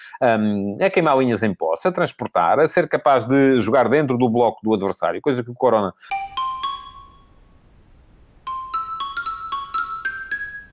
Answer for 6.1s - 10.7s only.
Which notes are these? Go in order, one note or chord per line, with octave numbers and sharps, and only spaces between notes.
G5
C6
C#6
C6
E6
C#6
F6
E6
C#6
E6
F6
G6
G#6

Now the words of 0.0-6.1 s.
Um, é queimar linhas em posse, a transportar, a ser capaz de jogar dentro do bloco do adversário, coisa que o Corona